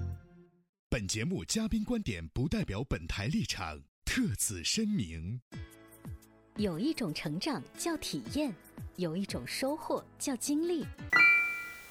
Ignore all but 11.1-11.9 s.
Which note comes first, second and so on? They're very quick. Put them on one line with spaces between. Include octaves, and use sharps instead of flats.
B6 F6 D7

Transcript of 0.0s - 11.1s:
本节目嘉宾观点不代表本台立场，特此声明。有一种成长叫体验，有一种收获叫经历，